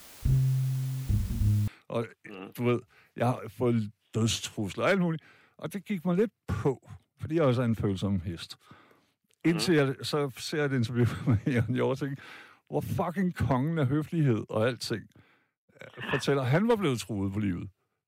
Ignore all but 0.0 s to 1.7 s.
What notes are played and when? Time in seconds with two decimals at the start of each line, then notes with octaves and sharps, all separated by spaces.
0.25 C3
1.09 G#2
1.19 F#2
1.30 A#2
1.40 G#2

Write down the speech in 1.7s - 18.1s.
Og Mm. du ved, jeg har fået dødstrusler og alt muligt. Og det gik mig lidt på, fordi jeg også er en følsom hest. Indtil jeg, så ser jeg et interview med Jørgen Jorting, hvor fucking kongen af høflighed og alting øh, fortæller, at han var blevet truet på livet.